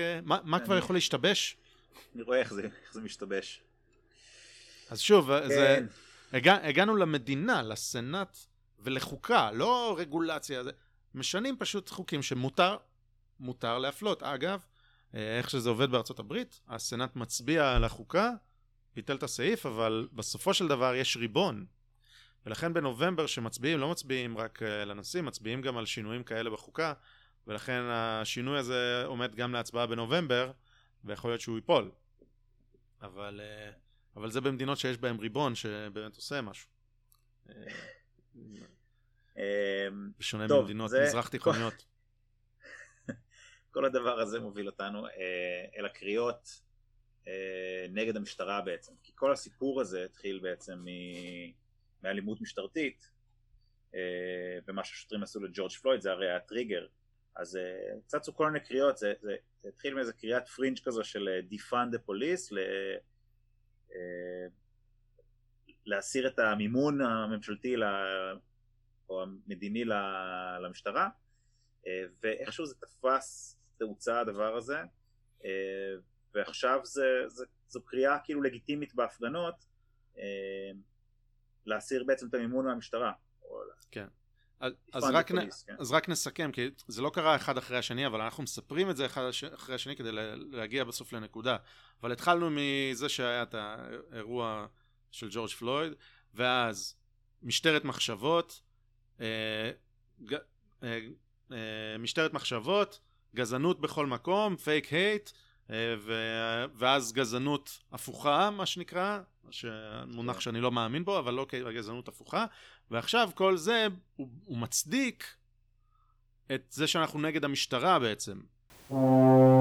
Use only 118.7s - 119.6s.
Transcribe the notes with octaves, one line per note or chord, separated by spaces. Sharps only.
C3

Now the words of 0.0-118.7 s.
אה, מה, מה כבר יכול להשתבש? אני רואה איך זה, איך זה משתבש. אז שוב, כן. זה, הגע, הגענו למדינה, לסנאט ולחוקה, לא רגולציה. זה, משנים פשוט חוקים שמותר מותר להפלות. אגב, אה, איך שזה עובד בארצות הברית, הסנאט מצביע על החוקה, ביטל את הסעיף, אבל בסופו של דבר יש ריבון. ולכן בנובמבר שמצביעים, לא מצביעים רק אה, לנשיא, מצביעים גם על שינויים כאלה בחוקה, ולכן השינוי הזה עומד גם להצבעה בנובמבר, ויכול להיות שהוא ייפול. אבל, אה, אבל זה במדינות שיש בהן ריבון שבאמת עושה משהו. אמ, בשונה טוב, ממדינות זה- מזרח תיכוניות. כל הדבר הזה מוביל אותנו אה, אל הקריאות נגד המשטרה בעצם, כי כל הסיפור הזה התחיל בעצם מ- מאלימות משטרתית, אה, ומה שהשוטרים עשו לג'ורג' פלויד זה הרי הטריגר, אז אה, צצו כל מיני קריאות, זה, זה, זה התחיל מאיזה קריאת פרינג' כזו של police, ל, אה, להסיר את המימון הממשלתי ל, או המדיני למשטרה, אה, ואיכשהו זה תפס תאוצה הדבר הזה, ועכשיו זה, זה, זו קריאה כאילו לגיטימית בהפגנות להסיר בעצם את המימון מהמשטרה. כן. אז, רק נ, police, כן. אז רק נסכם, כי זה לא קרה אחד אחרי השני, אבל אנחנו מספרים את זה אחד אחרי השני כדי לה- להגיע בסוף לנקודה. אבל התחלנו מזה שהיה את האירוע של ג'ורג' פלויד, ואז משטרת מחשבות, אה, אה, אה, משטרת מחשבות, גזענות בכל מקום, פייק הייט, ואז גזענות הפוכה, מה שנקרא, מונח שאני לא מאמין בו, אבל אוקיי, גזענות הפוכה, ועכשיו כל זה, הוא, הוא מצדיק את זה שאנחנו נגד המשטרה בעצם.